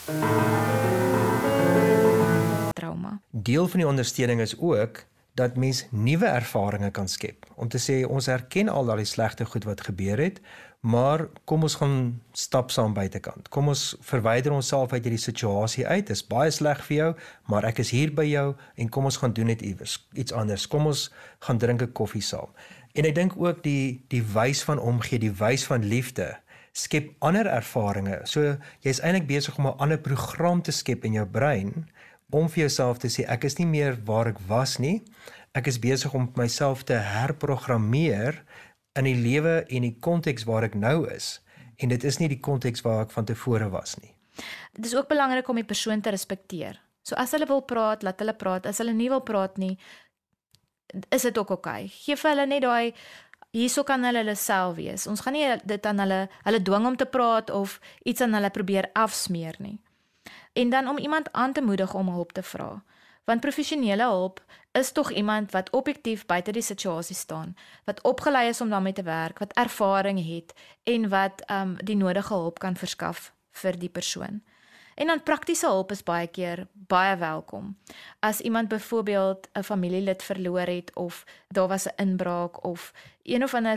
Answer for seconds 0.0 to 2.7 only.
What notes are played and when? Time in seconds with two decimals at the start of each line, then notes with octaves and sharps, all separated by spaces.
0.08 D#3
0.22 A2
0.38 A2
0.53 A#2
0.68 C4
0.84 F#3
0.99 F2
1.14 A2
1.30 A2
1.44 C#4
1.59 F3
1.75 A3
1.90 A3
2.05 A2
2.20 E3
2.35 E3
2.51 G#3